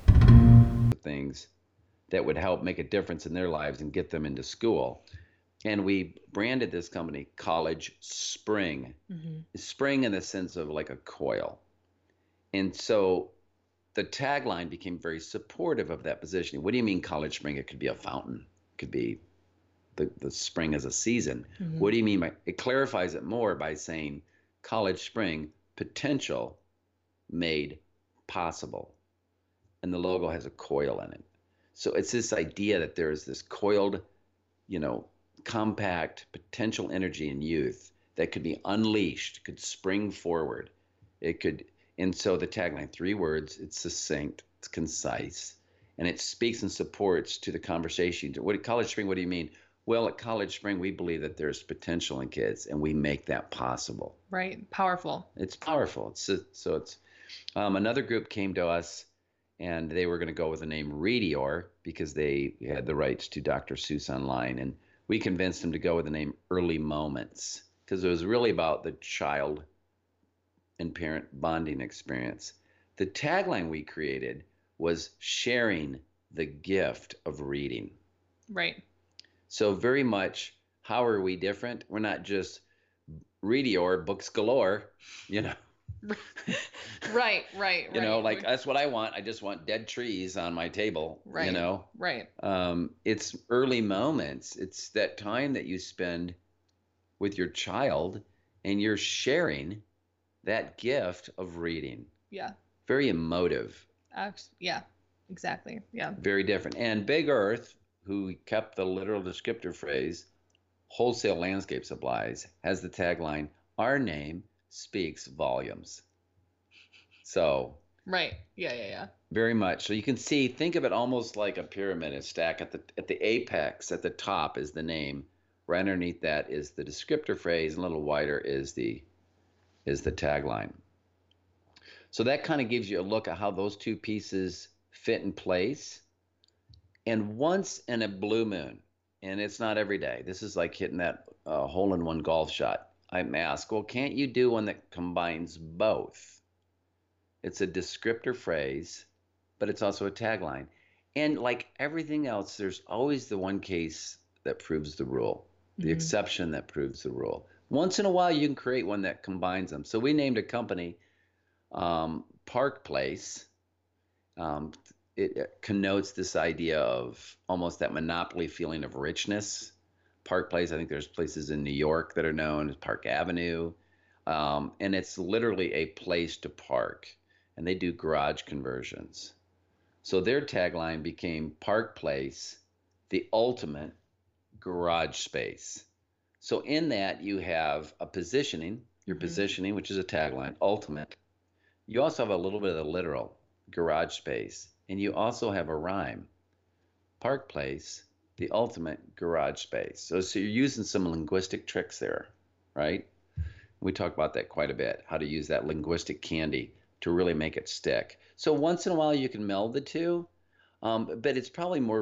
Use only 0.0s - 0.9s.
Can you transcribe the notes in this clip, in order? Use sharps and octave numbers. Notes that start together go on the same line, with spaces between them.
G2
B2
A2
A#2